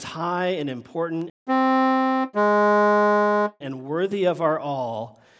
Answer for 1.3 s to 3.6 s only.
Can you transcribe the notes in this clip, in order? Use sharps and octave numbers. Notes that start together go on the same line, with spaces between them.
C4
G#3